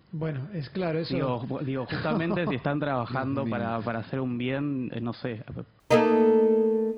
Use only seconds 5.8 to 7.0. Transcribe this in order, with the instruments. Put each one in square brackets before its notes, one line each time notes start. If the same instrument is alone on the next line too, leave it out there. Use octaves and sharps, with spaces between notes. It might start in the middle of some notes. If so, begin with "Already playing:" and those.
[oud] A3 A#3 D#4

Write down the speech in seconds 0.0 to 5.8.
Bueno, es claro, eso. Digo, ju- digo justamente si están trabajando para, para hacer un bien, eh, no sé,